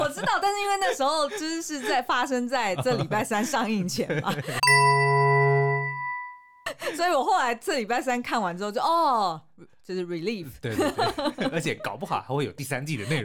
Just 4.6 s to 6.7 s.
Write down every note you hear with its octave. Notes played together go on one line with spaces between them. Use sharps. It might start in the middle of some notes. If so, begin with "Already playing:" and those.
C#3 B5 B6